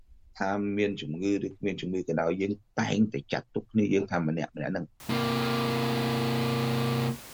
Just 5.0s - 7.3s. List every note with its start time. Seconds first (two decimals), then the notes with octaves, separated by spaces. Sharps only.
5.10 C3 A#3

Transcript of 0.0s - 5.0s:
ថាមានជំងឺឬគ្មានជំងឺក៏ដោយយើងតែងតែចាត់ទុកគ្នាយើងថាម្នាក់ម្នាក់នឹង